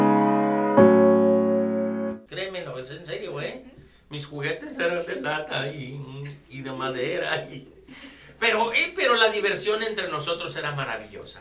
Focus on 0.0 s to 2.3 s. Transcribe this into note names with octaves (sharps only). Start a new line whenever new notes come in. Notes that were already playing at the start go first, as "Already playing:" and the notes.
Already playing: C#3 G#3 B3 D#4
A2 F#3 C#4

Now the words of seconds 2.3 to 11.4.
Créemelo, es en serio, ¿eh? Mis juguetes eran de lata y, y de madera. y- Pero, eh, pero la diversión entre nosotros era maravillosa.